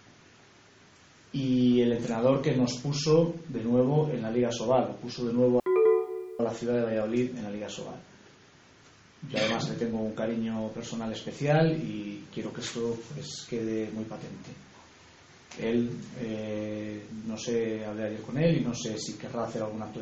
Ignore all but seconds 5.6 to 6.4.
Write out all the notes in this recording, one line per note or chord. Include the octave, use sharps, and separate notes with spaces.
F#4
A4
F#4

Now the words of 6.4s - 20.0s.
a la ciudad de Valladolid en la Liga Sobal. Yo además le tengo un cariño personal especial y quiero que esto pues, quede muy patente. Él, eh, no sé, hablé ayer con él y no sé si querrá hacer algún acto